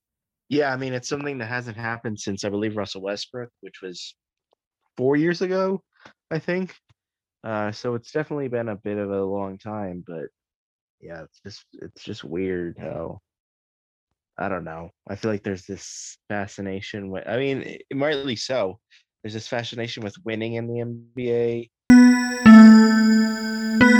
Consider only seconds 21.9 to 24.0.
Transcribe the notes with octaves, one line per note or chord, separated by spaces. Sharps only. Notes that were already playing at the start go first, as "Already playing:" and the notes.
Already playing: B3
A3
B3